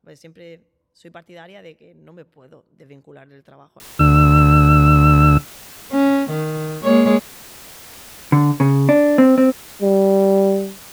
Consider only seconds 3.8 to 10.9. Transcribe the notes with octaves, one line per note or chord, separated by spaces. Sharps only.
D2 E6
C#4
D#3
G#3 A#3 C#5
D3
C#3
D4
C4
C4
G3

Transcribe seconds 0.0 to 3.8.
Pues siempre soy partidaria de que no me puedo desvincular del trabajo.